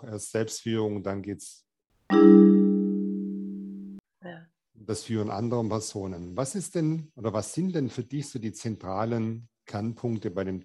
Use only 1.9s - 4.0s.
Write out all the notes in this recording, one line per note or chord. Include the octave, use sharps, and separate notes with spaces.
G3 D4 E4 G#4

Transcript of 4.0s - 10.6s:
ja das Führen anderer Personen. Was ist denn oder was sind denn für dich so die zentralen Kernpunkte bei dem